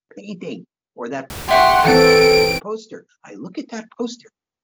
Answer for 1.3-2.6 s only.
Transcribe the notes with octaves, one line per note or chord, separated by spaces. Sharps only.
G4 E5 F#5 C6 C#6
E3 C4 A4 D7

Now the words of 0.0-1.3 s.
painting or that